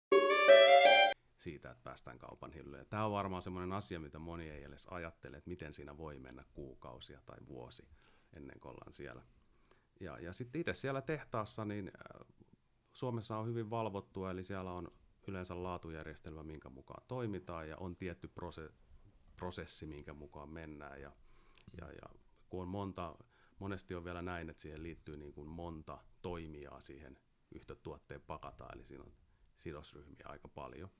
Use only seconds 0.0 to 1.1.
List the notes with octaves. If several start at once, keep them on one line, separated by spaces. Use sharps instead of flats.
G4 C#5
D5
C#5 E5
F5
F5
D5 G5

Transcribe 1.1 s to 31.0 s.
siitä, että päästään kaupan hyllyyn. Tämä on varmaan sellainen asia, mitä moni ei edes ajattele, että miten siinä voi mennä kuukausia tai vuosi ennen kuin ollaan siellä. Ja, ja sitten itse siellä tehtaassa, niin äh, Suomessa on hyvin valvottua, eli siellä on yleensä laatujärjestelmä, minkä mukaan toimitaan, ja on tietty prose- prosessi, minkä mukaan mennään. Ja, ja, ja kun on monta, monesti on vielä näin, että siihen liittyy niin kuin monta toimijaa siihen yhtä tuotteen pakataan, eli siinä on sidosryhmiä aika paljon.